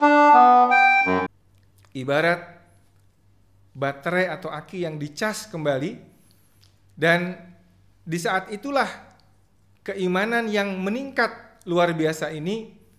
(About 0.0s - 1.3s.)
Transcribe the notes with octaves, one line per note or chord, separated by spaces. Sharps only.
D4
B3
G5
F#2